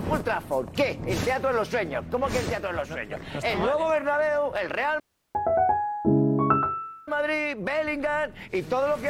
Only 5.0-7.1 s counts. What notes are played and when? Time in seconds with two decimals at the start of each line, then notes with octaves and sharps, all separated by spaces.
5.35 G#5
5.46 E5
5.57 F#5
5.69 G#5
6.05 C#3 G#3 E4
6.39 C#6
6.50 E6
6.63 E6